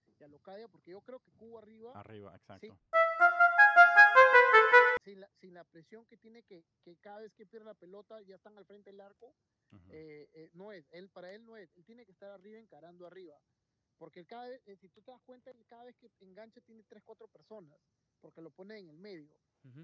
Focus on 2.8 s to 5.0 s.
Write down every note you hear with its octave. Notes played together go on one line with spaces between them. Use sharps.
E5
F5
F5
G#5
F5
G#5
C5
B4
A4
B4